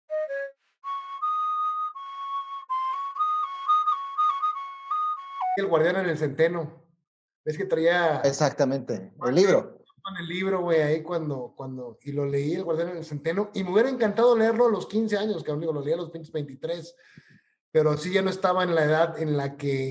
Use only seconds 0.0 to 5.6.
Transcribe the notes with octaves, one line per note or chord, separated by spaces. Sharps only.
D#5
C#5
C#6
D#6
C#6
C6
C#6
C#6
D#6
C#6
D#6
D#6
C#6
D#6
C#6
D#6
C#6
D#6
C#6
F#5